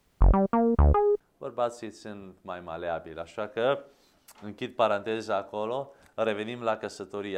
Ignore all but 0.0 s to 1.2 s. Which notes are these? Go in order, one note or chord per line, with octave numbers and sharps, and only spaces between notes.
F#1
G3
A#3
D2
G#4